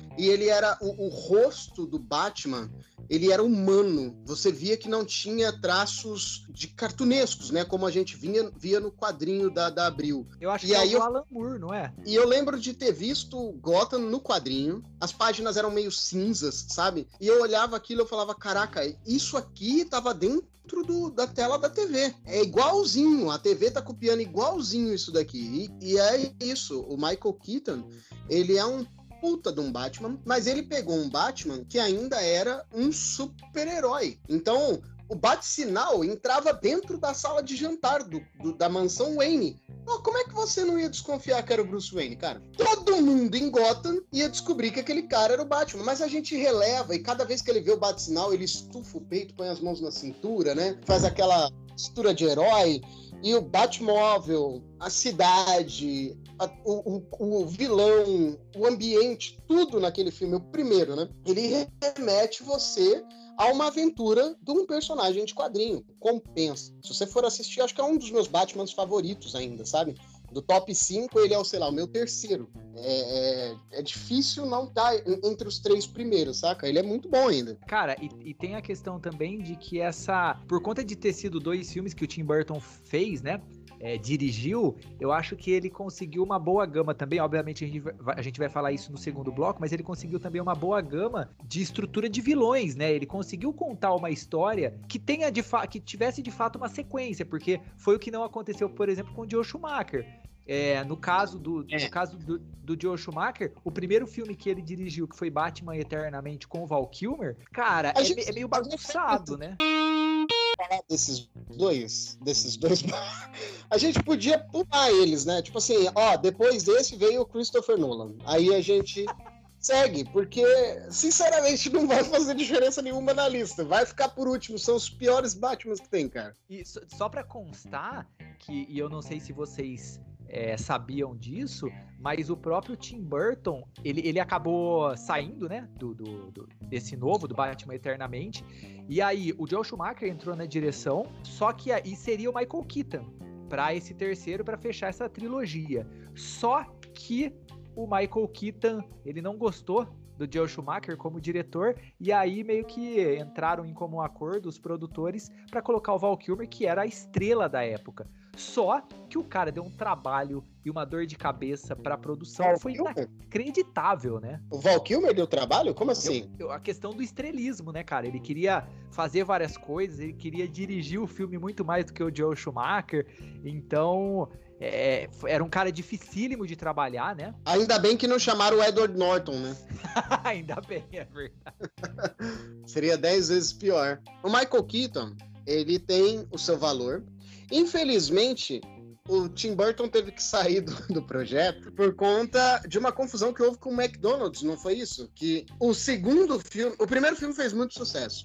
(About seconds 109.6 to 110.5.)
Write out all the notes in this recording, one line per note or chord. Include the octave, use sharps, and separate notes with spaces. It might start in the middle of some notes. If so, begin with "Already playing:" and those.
Already playing: D#4
A#4